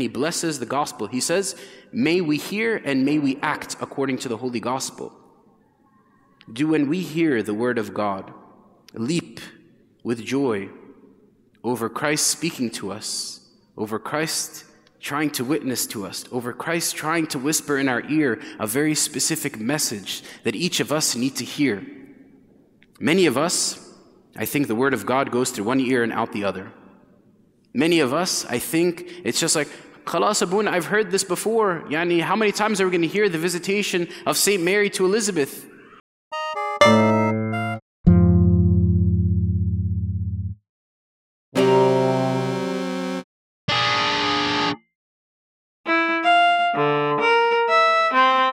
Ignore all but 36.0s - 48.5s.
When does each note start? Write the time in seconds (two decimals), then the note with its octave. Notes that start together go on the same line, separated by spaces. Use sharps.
36.32 D#5 A#5
36.55 G#4 D5
36.81 A2 D#4 D5 E5 C7
37.53 F5
38.07 F2 G#2 F3
41.56 C3 D#3 F#3 G3 C4 A#5
43.69 D4 G#4
45.87 E4
46.24 F5
46.74 D3
47.20 A#4
47.69 E5
48.13 C4